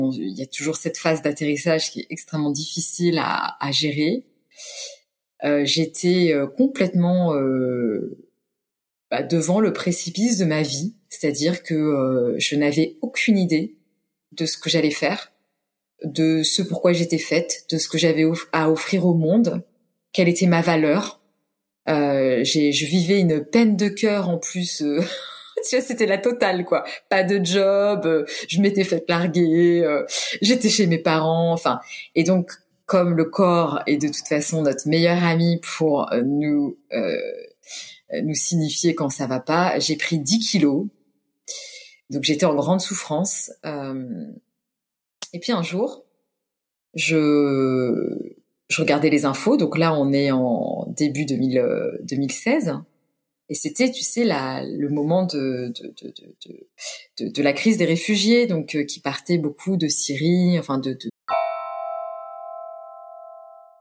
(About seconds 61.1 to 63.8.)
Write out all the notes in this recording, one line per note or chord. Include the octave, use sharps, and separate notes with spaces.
E5 F5 G5 C6 E6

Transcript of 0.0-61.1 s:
Il y a toujours cette phase d'atterrissage qui est extrêmement difficile à, gérer. J'étais complètement bah, devant le précipice de ma vie, c'est-à-dire que je n'avais aucune idée de ce que j'allais faire, de ce pourquoi j'étais faite, de ce que j'avais à offrir au monde, quelle était ma valeur euh, je vivais une peine de cœur en plus. Euh, c'était la totale, quoi. Pas de job, euh, je m'étais fait larguer, euh, j'étais chez mes parents, enfin. Et donc, comme le corps est de toute façon notre meilleur ami pour nous nous signifier quand ça va pas, j'ai pris 10 kilos. Donc j'étais en grande souffrance. Et puis un jour, je je regardais les infos, donc là on est en début 2000, 2016, euh, et c'était, tu sais, la, le moment de de, de, de, de, la crise des réfugiés, donc euh, qui partait beaucoup de Syrie, enfin de,